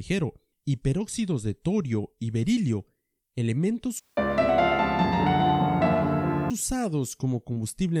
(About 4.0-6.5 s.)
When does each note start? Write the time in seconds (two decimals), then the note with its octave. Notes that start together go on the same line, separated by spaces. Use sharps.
4.17 C#2 D5
4.38 C3 E5
4.49 F#5
4.58 F3 F5
4.79 C#2 A5
4.99 F#2 A5
5.13 A#5
5.20 D3
5.26 F#5
5.40 F3 F#5
5.60 F#2
5.81 D#2 E5
6.02 D3
6.23 F3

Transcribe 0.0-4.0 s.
ligero, y peróxidos de torio y berilio, elementos